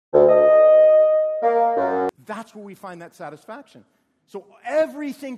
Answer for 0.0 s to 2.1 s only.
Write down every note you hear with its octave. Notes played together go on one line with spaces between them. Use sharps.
D2
D#5
A#3
F#2